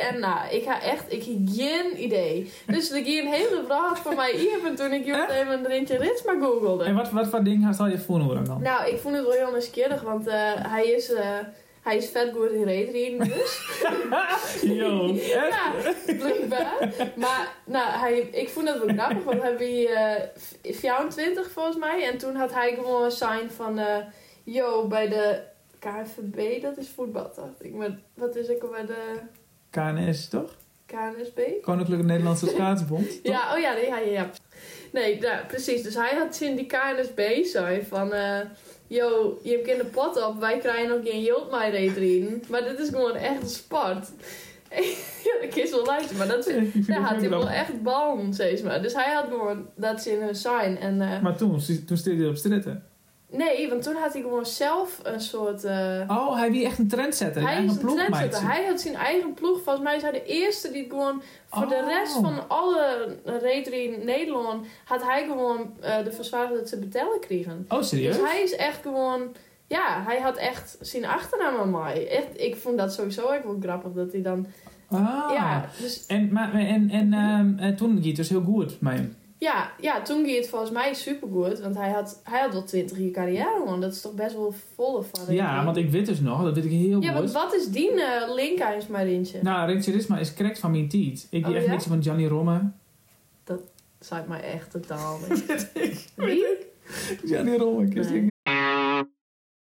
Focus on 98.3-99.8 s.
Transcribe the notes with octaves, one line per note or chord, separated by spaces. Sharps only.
C#3